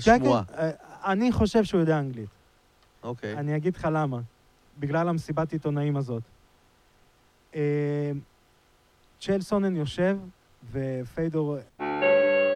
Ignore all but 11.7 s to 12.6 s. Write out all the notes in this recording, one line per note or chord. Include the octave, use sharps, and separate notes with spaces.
D2
G2 C#5
G2